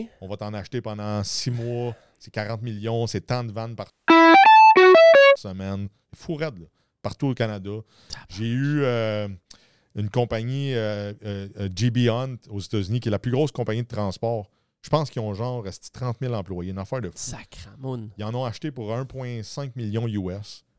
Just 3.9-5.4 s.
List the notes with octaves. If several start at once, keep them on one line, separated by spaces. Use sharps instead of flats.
E4
G5
A5
F#4
E5
C#5